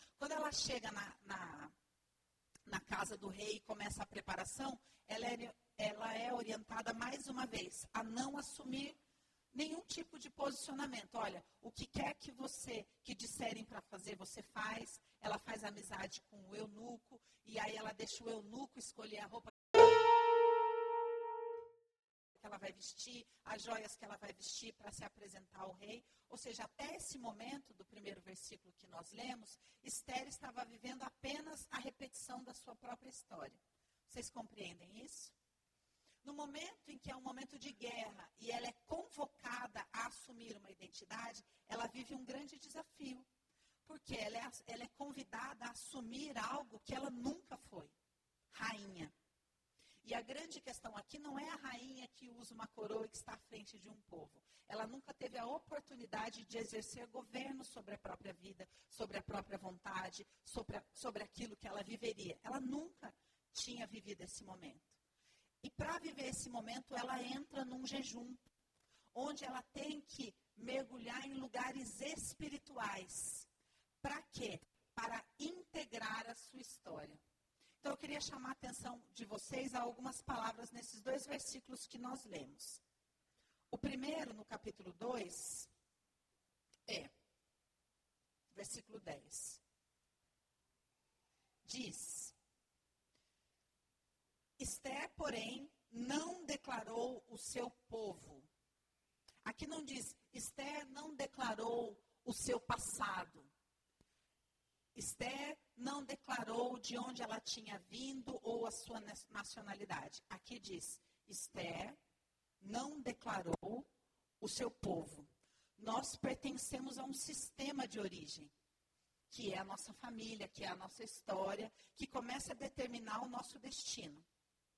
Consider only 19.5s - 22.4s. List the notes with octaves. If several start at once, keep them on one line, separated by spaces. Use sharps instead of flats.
A4 A#4